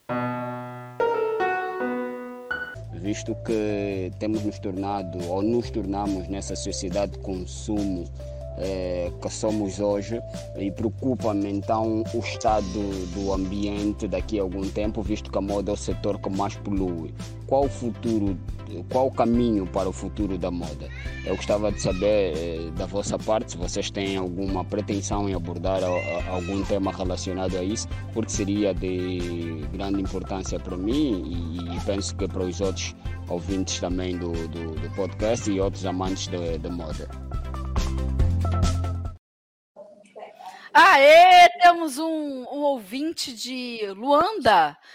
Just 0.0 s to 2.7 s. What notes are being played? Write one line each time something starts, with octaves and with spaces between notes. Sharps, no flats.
B2
A#4
A4
F#4
B3
F#6